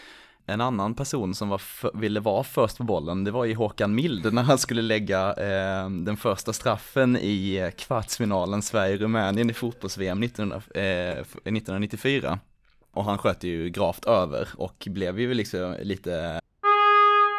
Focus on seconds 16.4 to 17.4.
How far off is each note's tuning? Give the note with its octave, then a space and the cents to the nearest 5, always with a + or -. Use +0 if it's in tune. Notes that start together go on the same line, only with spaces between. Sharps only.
G#4 -10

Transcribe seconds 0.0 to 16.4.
En annan person som var ville vara först på bollen, det var ju Håkan Mild när han skulle lägga eh, den första straffen i kvartsfinalen Sverige-Rumänien i fotbolls-VM eh, 1994. Och han sköt ju gravt över och blev ju liksom lite